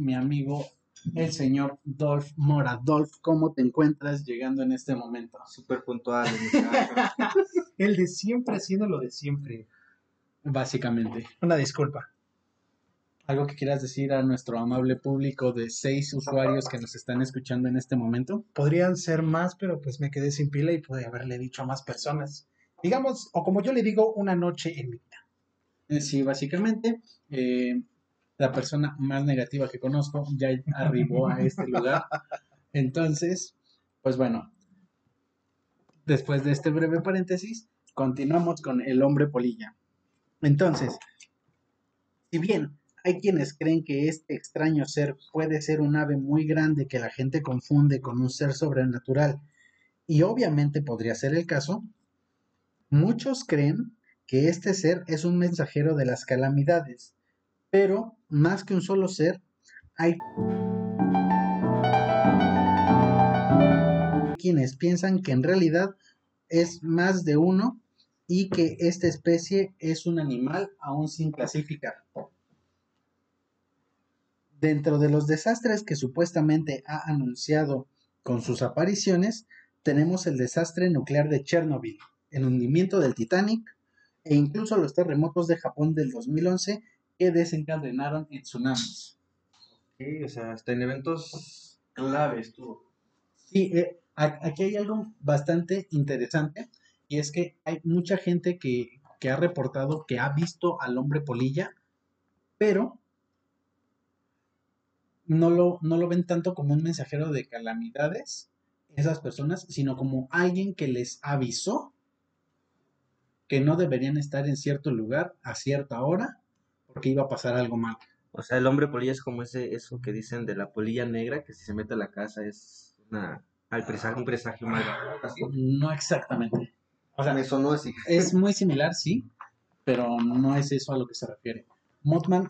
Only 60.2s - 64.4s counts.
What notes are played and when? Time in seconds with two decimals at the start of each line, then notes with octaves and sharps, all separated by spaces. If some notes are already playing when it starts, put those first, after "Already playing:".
Already playing: A5
60.37 A2 F#3 A3
60.99 D3 F#3 C#4 G5
61.15 G5
61.30 A5
61.62 B2 A3 E4
61.84 F#5
61.93 G5
62.09 E5
62.24 F#2 D3 G3 B3 D4 G5
62.40 F#5
62.56 A5
62.66 A5
62.77 A5
62.87 B2 F#3 A3 C#4 G5
63.03 G5
63.19 G5
63.34 F#5
63.50 E2 C#3 G3 C#4 E4 E5
63.60 D5
63.71 F#5
64.01 F#5
64.13 D3 A3 D4 G5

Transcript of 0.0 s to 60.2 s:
mi amigo el señor Dolph Mora. Dolph, ¿cómo te encuentras llegando en este momento? Súper puntual. El de siempre haciendo lo de siempre. Básicamente. Una disculpa. ¿Algo que quieras decir a nuestro amable público de seis usuarios que nos están escuchando en este momento? Podrían ser más, pero pues me quedé sin pila y pude haberle dicho a más personas. Digamos, o como yo le digo, una noche en mi vida. Eh, Sí, básicamente, eh, la persona más negativa que conozco ya arribó a este lugar. Entonces, pues bueno, después de este breve paréntesis, continuamos con el hombre polilla. Entonces, si bien hay quienes creen que este extraño ser puede ser un ave muy grande que la gente confunde con un ser sobrenatural, y obviamente podría ser el caso, muchos creen que este ser es un mensajero de las calamidades, pero más que un solo ser, hay